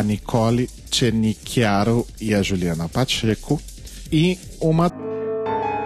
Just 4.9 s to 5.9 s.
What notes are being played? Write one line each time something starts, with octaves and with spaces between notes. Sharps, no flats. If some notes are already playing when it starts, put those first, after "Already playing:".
Already playing: G#1
A3
A3
C#2 A5
G#5
A3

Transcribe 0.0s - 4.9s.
Nicole Chenichiaro e a Juliana Pacheco. E uma